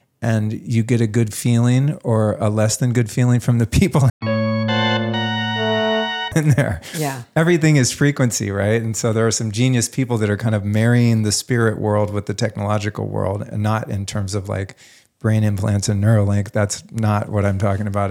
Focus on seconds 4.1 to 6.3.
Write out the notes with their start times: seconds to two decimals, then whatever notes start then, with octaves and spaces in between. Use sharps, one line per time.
4.22 A2 C#5 C#6
4.68 A#2 C5 F#5 A5
5.14 F#5 A#5
5.57 A3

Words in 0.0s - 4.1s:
and you get a good feeling or a less than good feeling from the people